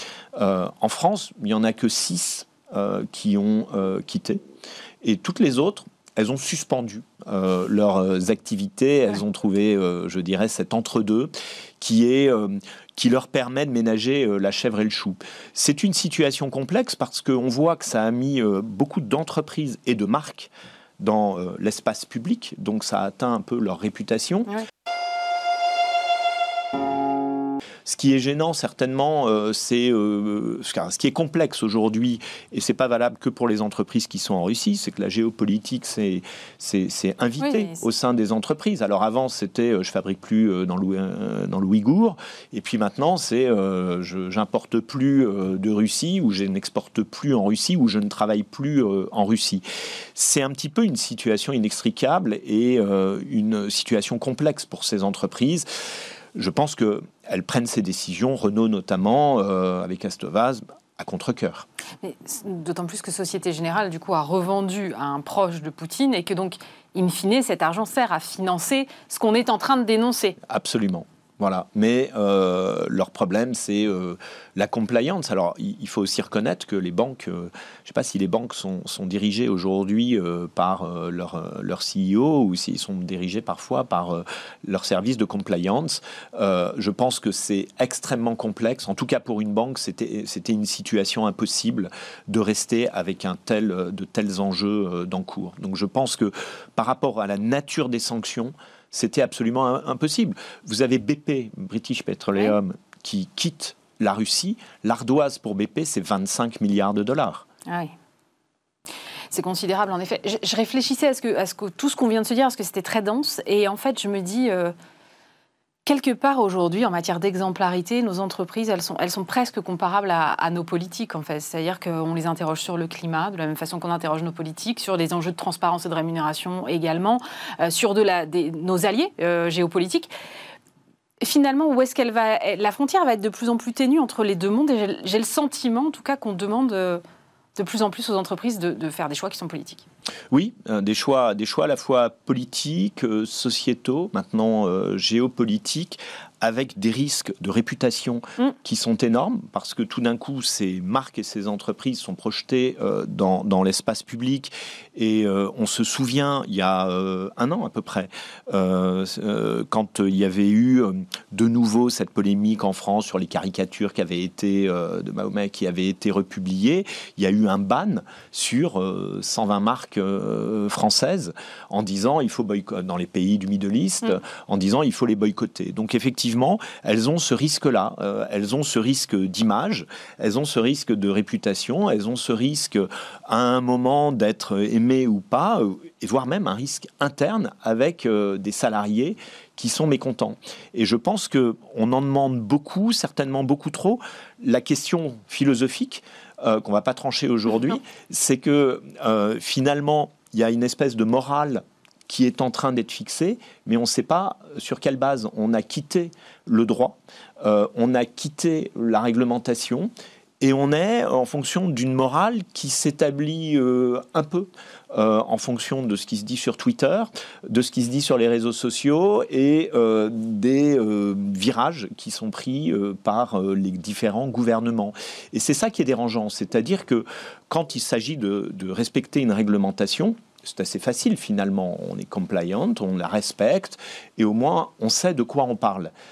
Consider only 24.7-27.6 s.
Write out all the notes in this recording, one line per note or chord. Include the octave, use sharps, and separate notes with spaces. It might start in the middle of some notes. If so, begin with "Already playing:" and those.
F5
C#3 F#3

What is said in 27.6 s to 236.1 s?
Ce qui est gênant certainement, euh, c'est ce qui est complexe aujourd'hui, et c'est pas valable que pour les entreprises qui sont en Russie, c'est que la géopolitique c'est c'est invité au sein des entreprises. Alors avant c'était je fabrique plus dans le, dans le Ouïghour, et puis maintenant c'est je j'importe plus de Russie ou je n'exporte plus en Russie ou je ne travaille plus en Russie. C'est un petit peu une situation inextricable et une situation complexe pour ces entreprises. Je pense qu'elles prennent ces décisions, Renault notamment, euh, avec Astovaz, à contre-coeur. D'autant plus que Société Générale, du coup, a revendu à un proche de Poutine et que donc, in fine, cet argent sert à financer ce qu'on est en train de dénoncer. Absolument. Voilà. Mais euh, leur problème, c'est euh, la compliance. Alors, il, faut aussi reconnaître que les banques, euh, je ne sais pas si les banques sont, dirigées aujourd'hui par leur, leur CEO ou s'ils sont dirigés parfois par leur service de compliance. je pense que c'est extrêmement complexe. En tout cas, pour une banque, c'était une situation impossible de rester avec un tel, de tels enjeux d'encours. Donc, je pense que par rapport à la nature des sanctions, c'était absolument impossible. Vous avez BP, British Petroleum, qui quitte la Russie. L'ardoise pour BP, c'est 25 milliards de dollars. Ah oui. C'est considérable, en effet. Je, réfléchissais à, ce que, à ce que, tout ce qu'on vient de se dire, parce que c'était très dense. Et en fait, je me dis, euh, Quelque part aujourd'hui, en matière d'exemplarité, nos entreprises, elles sont, elles sont presque comparables à, nos politiques, en fait. C'est-à-dire qu'on les interroge sur le climat, de la même façon qu'on interroge nos politiques, sur des enjeux de transparence et de rémunération également, euh, sur de la, nos alliés euh, géopolitiques. finalement, où est-ce qu'elle va La frontière va être de plus en plus ténue entre les deux mondes, et j'ai le sentiment, en tout cas, qu'on demande euh, de plus en plus aux entreprises de, faire des choix qui sont politiques. Oui, euh, des choix, des choix à la fois politiques, euh, sociétaux, maintenant euh, géopolitiques, avec des risques de réputation mm. qui sont énormes, parce que tout d'un coup, ces marques et ces entreprises sont projetées euh, dans, dans l'espace public. Et euh, on se souvient, il y a euh, un an à peu près, quand il y avait eu de nouveau cette polémique en France sur les caricatures qui avaient été, de Mahomet qui avaient été republiées, il y a eu un ban sur 120 marques françaises en disant il faut boycotter dans les pays du Middle East, mm. en disant il faut les boycotter. Donc effectivement, elles ont ce risque-là. Euh, elles ont ce risque d'image, elles ont ce risque de réputation, elles ont ce risque à un moment d'être aimées ou pas, euh, et voire même un risque interne avec euh, des salariés qui sont mécontents. Et je pense que on en demande beaucoup, certainement beaucoup trop. La question philosophique qu'on va pas trancher aujourd'hui, c'est que finalement il y a une espèce de morale qui est en train d'être fixé, mais on ne sait pas sur quelle base. On a quitté le droit, euh, on a quitté la réglementation, et on est en fonction d'une morale qui s'établit euh, un peu euh, en fonction de ce qui se dit sur Twitter, de ce qui se dit sur les réseaux sociaux et des virages qui sont pris par les différents gouvernements. Et c'est ça qui est dérangeant, c'est-à-dire que quand il s'agit de respecter une réglementation, c'est assez facile finalement. On est compliant, on la respecte, et au moins on sait de quoi on parle.